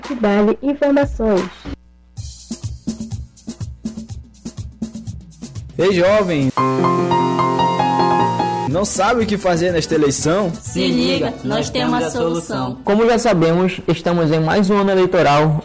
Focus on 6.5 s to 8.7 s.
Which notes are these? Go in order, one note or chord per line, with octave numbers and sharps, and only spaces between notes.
C3 C6
F3
C6
F3
A#5
C3
C3 C6
F3 A#5
C3 G#5
F3 G#5
G#5
A#2 A#5
A#2 G#5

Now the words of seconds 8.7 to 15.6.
não sabe o que fazer nesta eleição? Se liga, nós temos a solução. Como já sabemos, estamos em mais um ano eleitoral,